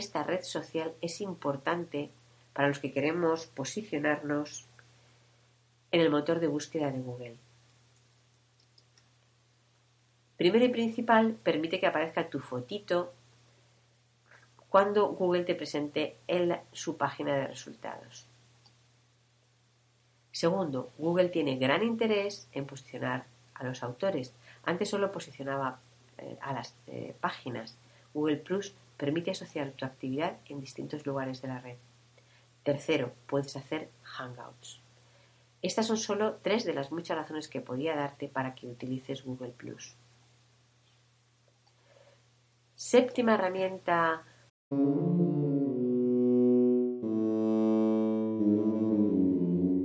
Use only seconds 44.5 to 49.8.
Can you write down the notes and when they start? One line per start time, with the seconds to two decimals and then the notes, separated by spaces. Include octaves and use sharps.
44.71 C#3
44.84 D3
44.97 F3
45.20 D3
45.43 C#3
45.65 B2
47.03 A2
48.39 G#2
48.56 A2
48.74 A2
48.91 G#2
49.08 F#2
49.31 F2
49.54 F#2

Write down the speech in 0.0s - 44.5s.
esta red social es importante para los que queremos posicionarnos en el motor de búsqueda de Google. Primero y principal, permite que aparezca tu fotito cuando Google te presente en su página de resultados. Segundo, Google tiene gran interés en posicionar a los autores. Antes solo posicionaba eh, a las eh, páginas. Google Plus permite asociar tu actividad en distintos lugares de la red. Tercero, puedes hacer Hangouts. Estas son solo tres de las muchas razones que podía darte para que utilices Google Plus. Séptima herramienta